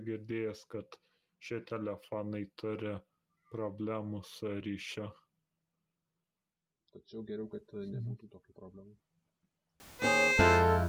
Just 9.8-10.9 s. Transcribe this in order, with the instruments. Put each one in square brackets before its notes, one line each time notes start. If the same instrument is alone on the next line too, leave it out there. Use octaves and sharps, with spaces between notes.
[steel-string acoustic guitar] D#2 C#4 G#4 [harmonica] C5
[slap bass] F2 [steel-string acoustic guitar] G#3 E4 F4 [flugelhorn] A4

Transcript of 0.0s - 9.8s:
girdėjęs, kad šie telefonai turi problemų su ryšiu. Tačiau geriau, kad nebūtų tokių problemų.